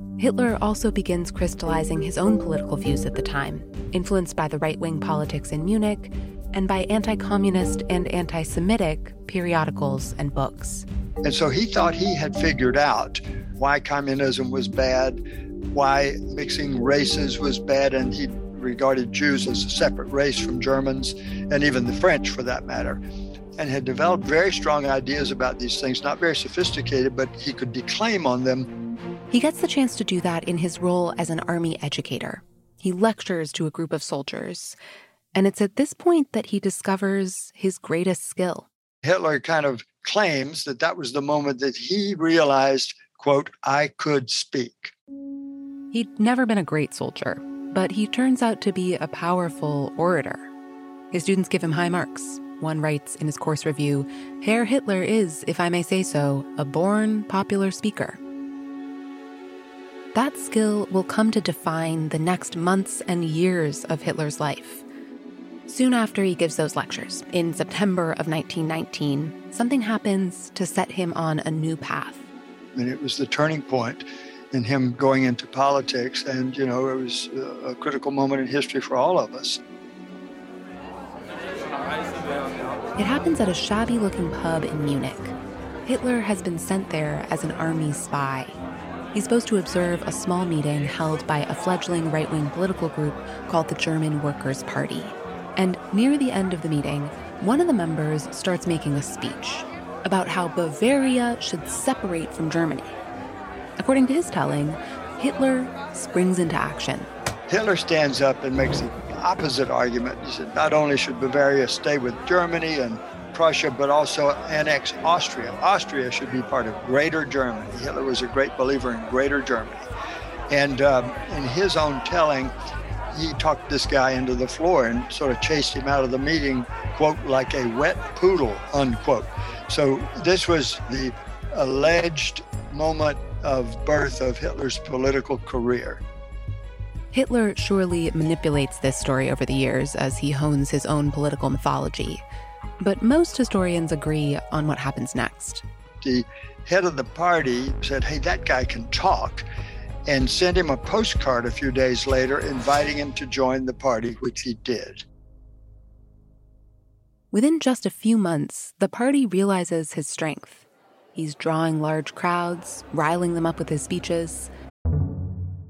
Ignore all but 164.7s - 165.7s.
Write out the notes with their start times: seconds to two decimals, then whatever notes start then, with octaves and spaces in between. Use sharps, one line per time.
164.85 E2
164.92 D3
165.00 F#2